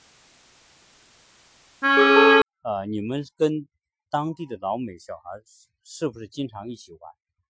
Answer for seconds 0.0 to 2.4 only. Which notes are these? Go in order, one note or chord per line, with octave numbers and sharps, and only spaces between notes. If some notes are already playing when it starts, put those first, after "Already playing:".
C#4
G#4 D6 E6
A4 A5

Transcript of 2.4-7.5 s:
呃，你们跟当地的老美小孩是不是经常一起玩，